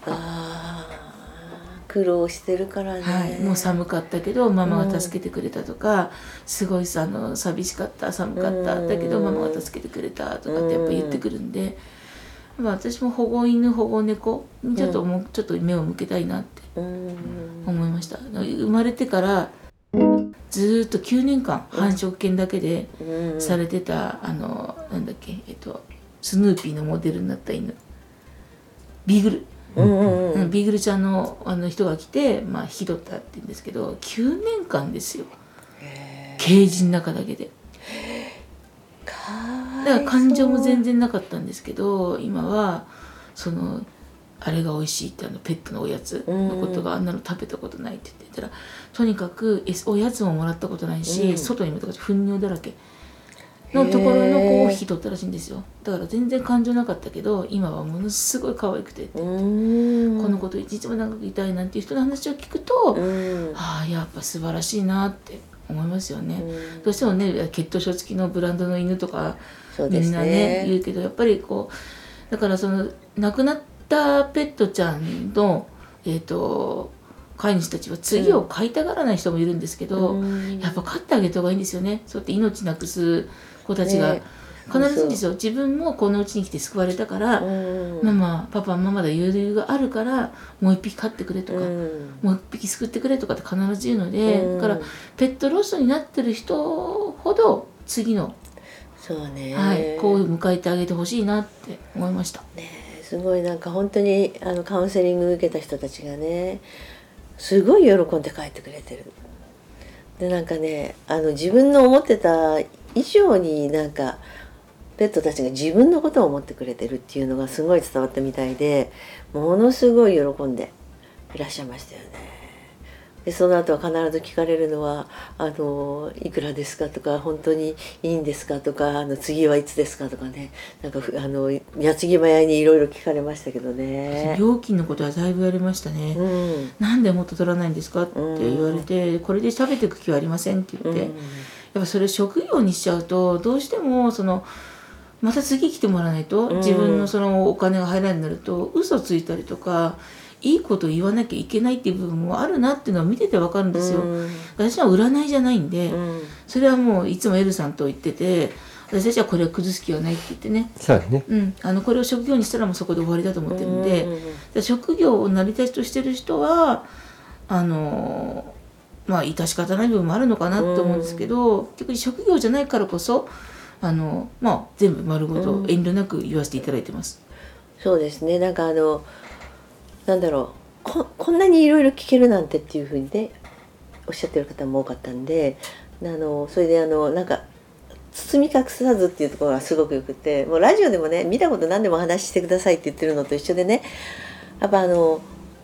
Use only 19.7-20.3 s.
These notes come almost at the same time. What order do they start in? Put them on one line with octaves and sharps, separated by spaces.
G#3 B3 D#4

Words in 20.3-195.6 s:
ずっと9年間繁殖犬だけで されてた、あのなんだっけえっとスヌーピーのモデルになった犬。ビーグル、うんうん、ビーグルちゃんのあの人が来て、まあ、引き取ったって言うんですけど9年間ですよ。ケージの中だけで。だから感情も全然なかったんですけど今はそのあれが美味しいってあのペットのおやつのことがあんなの食べたことないって言ってたらとにかくおやつももらったことないし、外にもとか糞尿だらけのところの子を引き取ったらしいんですよ。だから全然感情なかったけど今はものすごい可愛くてってこの子と一日も長くいたいなんていう人の話を聞くとああやっぱ素晴らしいなって思いますよね。どうしてもね血糖症付きのブランドの犬とか、みんなね言うけどやっぱりこうだからその亡くなったペットちゃんのえっ、ー、と飼い主たちは次を飼いたがらない人もいるんですけど、うん、やっぱ飼ってあげた方がいいんですよね。そうやって命なくす子たちが、ね、必ずですよ。自分もこのうちに来て救われたから、うん、ママパパママだ言う理由があるからもう一匹飼ってくれとか、うん、もう一匹救ってくれとかって必ず言うので、だからペットロスになってる人ほど次のそうね、はい、こう迎えてあげてほしいなって思いました。ねすごいなんか本当にあのカウンセリング受けた人たちがねすごい喜んで帰ってくれてる。でなんかねあの自分の思ってた以上になんかペットたちが自分のことを思ってくれてるっていうのがすごい伝わったみたいでものすごい喜んでいらっしゃいましたよね。でその後は必ず聞かれるのは「あのいくらですか?」とか「本当にいいんですか?」とか「あの次はいつですか?」とかねなんかあの矢継ぎ早にいろいろ聞かれましたけどね料金のことはだいぶ言われましたね、うん、なんでもっと取らないんですか？って言われて、うん、これで食べていく気はありませんって言って、うん、やっぱそれ職業にしちゃうとどうしてもそのまた次来てもらわないと自分のそのお金が入らないになると嘘ついたりとかいいこと言わなきゃいけないっていう部分もあるなっていうのは見ててわかるんですよ、うん、私は占いじゃないんで、うん、それはもういつもエルさんと言ってて私たちはこれを崩す気はないって言ってね。そうね、うん、あのこれを職業にしたらもうそこで終わりだと思ってるんで、うん、職業を成り立ちとしてる人はあのまあ致し方ない部分もあるのかなと思うんですけど、結局職業じゃないからこそあのまあ全部丸ごと遠慮なく言わせていただいてます。そうですね。なんかあのなんだろう。ここんなにいろいろ聞けるなんてっていうふうにねおっしゃってる方も多かったんであのそれであのなんか包み隠さずっていうところがすごくよくてもうラジオでもね見たこと何でも話してくださいって言ってるのと一緒でねやっぱあの